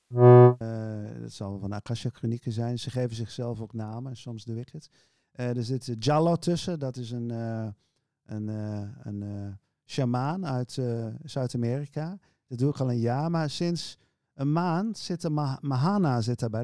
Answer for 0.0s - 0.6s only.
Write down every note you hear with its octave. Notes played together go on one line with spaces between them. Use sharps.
B2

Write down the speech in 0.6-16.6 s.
Dat zal van Akasha Chronieken zijn. Ze geven zichzelf ook namen, soms het. Uh, er zit Jallo tussen, dat is een, een, een shamaan uit Zuid-Amerika. Dat doe ik al een jaar, maar sinds een maand zit er Mahana zit daarbij.